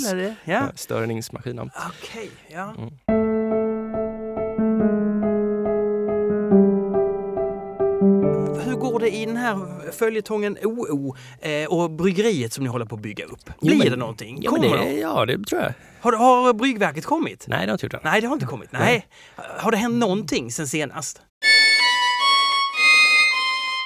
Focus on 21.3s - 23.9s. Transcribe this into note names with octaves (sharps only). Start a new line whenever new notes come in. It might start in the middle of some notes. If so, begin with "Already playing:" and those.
A6 C#7
B5
C#6
D#6 C7
C6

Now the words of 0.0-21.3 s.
gillar det. Ja. Ja, störningsmaskin. ja. Okej, ja. Mm. Hur går det i den här följetongen OO eh, och bryggeriet som ni håller på att bygga upp? Jo, Blir men- det någonting? Ja, Kommer det, det? ja, det tror jag. Har, har bryggverket kommit? Nej, det har inte gjort. än. Nej, det har inte kommit. Nej. Har det hänt någonting sen senast?